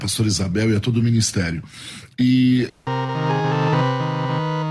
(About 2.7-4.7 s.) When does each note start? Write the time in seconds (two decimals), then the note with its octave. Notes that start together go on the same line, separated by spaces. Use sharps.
2.87 C3 A#4
3.09 A#4
3.15 D#3
3.29 G#4
3.44 C3
3.51 A4
3.72 C3 B4
4.00 D#3
4.29 D#3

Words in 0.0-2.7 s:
pastora Isabel e a todo o ministério. E